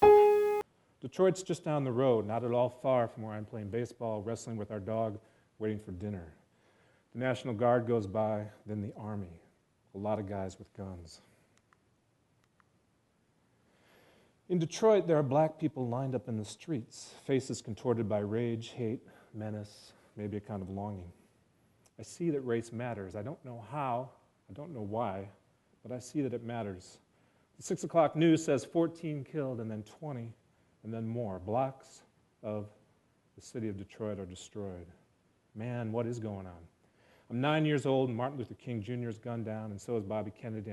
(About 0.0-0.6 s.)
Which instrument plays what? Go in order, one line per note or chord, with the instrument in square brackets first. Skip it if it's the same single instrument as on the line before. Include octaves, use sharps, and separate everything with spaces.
[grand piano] G#4 G#5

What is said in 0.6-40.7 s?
Detroit's just down the road, not at all far from where I'm playing baseball, wrestling with our dog, waiting for dinner. The National Guard goes by, then the Army. A lot of guys with guns. In Detroit, there are black people lined up in the streets, faces contorted by rage, hate, menace, maybe a kind of longing. I see that race matters. I don't know how, I don't know why, but I see that it matters. The 6 o'clock news says 14 killed and then 20 and then more. Blocks of the city of Detroit are destroyed. Man, what is going on? I'm nine years old and Martin Luther King Jr. is gunned down, and so is Bobby Kennedy.